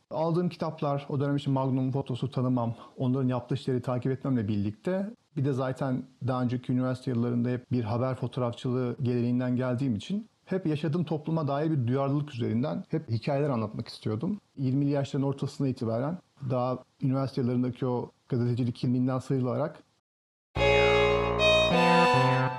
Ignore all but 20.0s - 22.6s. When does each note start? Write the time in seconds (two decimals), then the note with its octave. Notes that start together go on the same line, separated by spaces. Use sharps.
20.56 A#1 G#4 C#5
21.39 D#5
21.71 F3 B3 A5
22.14 C3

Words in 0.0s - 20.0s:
Aldığım kitaplar o dönem için Magnum fotosu tanımam, onların yaptığı işleri takip etmemle birlikte bir de zaten daha önceki üniversite yıllarında hep bir haber fotoğrafçılığı geleneğinden geldiğim için hep yaşadığım topluma dair bir duyarlılık üzerinden hep hikayeler anlatmak istiyordum. 20'li yaşların ortasına itibaren daha üniversite yıllarındaki o gazetecilik kimliğinden sıyrılarak